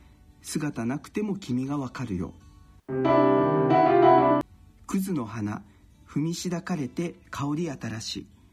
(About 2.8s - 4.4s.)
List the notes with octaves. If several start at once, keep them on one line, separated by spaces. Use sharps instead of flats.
C3
C3 D4 E4
G3
D#3
C3
C3 E4 F#4
C3 F4 G4
C3 E4 F#4
G3 D4 E4